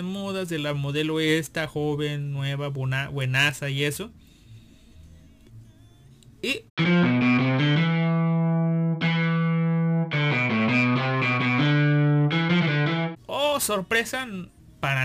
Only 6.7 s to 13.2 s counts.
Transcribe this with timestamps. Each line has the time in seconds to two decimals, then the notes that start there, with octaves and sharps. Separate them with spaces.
6.79 E3
6.86 F3
7.03 B2
7.22 B2
7.39 C3
7.58 D3
7.77 E3
9.03 E3
10.13 D3
10.31 B2
10.50 A2
10.68 B2
10.96 C3
11.22 B2
11.40 B2
11.59 D3
12.32 E3
12.50 F3
12.62 E3
12.68 D3
12.87 E3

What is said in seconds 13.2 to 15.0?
oh, sorpresa para